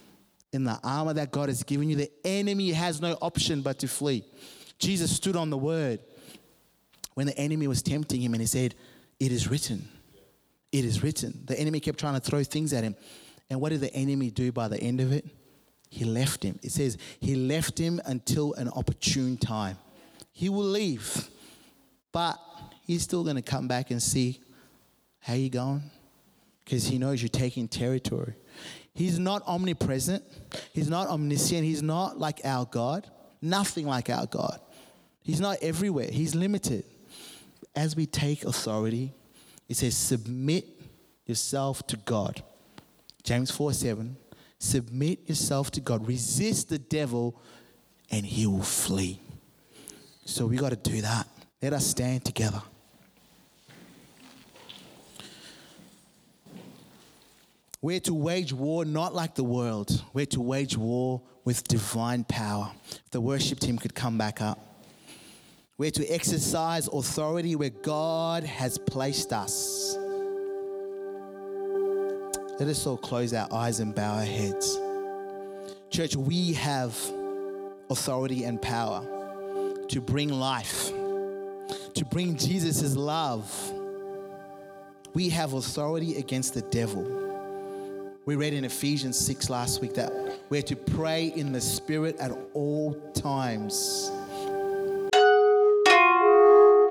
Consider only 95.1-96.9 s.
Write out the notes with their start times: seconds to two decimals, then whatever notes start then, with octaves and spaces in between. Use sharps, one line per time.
95.13 G#4 F#5
95.86 F4 F#4
96.21 G#4